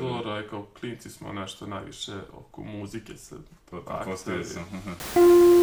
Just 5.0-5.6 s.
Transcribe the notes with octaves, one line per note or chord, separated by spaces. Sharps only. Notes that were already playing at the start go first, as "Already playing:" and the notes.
F4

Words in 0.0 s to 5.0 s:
dobro, aj kao klinci smo nešto najviše oko muzike se Pa, aktori. postavio sam.